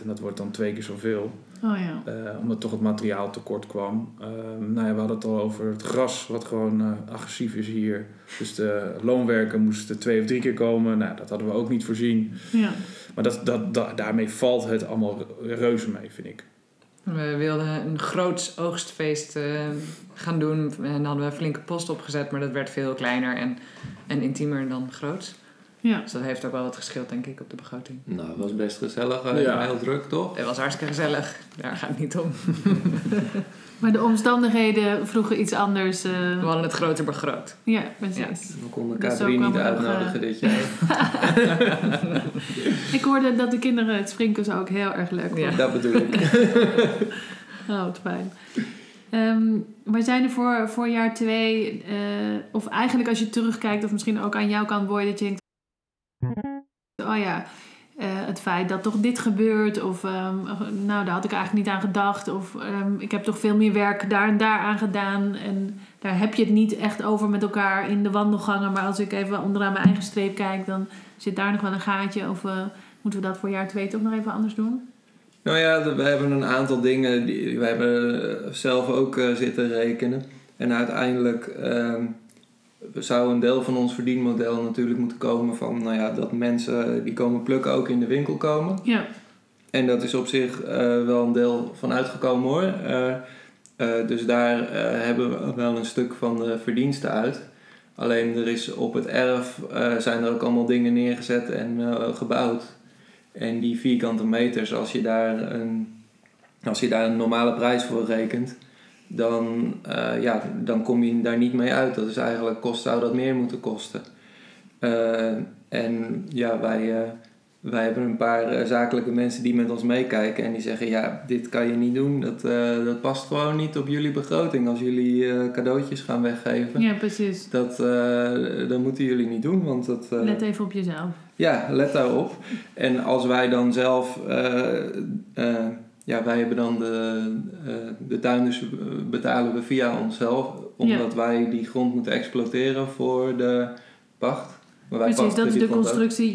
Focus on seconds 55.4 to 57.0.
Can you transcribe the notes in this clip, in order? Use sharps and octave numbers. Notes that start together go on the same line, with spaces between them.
B2
A#3
G#3
C#4